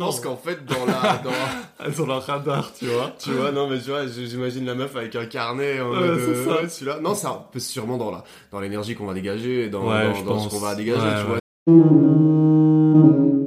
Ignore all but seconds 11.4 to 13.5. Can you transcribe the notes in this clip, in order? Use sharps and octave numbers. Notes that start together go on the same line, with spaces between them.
E3
D#3
C#3
D#3
D#3
C#3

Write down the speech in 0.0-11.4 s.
pense qu'en fait, dans la, dans... Elles ont leur radar, tu vois. tu vois, non, mais tu vois, j'imagine la meuf avec un carnet en ouais, ça. celui-là. Non, ça, sûrement dans la, dans l'énergie qu'on va dégager, dans, dans, dans ce qu'on va dégager, tu vois.